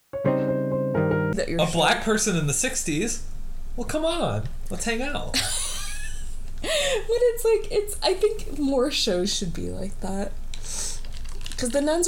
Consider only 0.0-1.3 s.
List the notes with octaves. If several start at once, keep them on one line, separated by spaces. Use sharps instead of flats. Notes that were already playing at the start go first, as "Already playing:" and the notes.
C#5
C#3 G3 C4 D#4 C5
C5
C5
G2 D#3 G3 A#4
A#4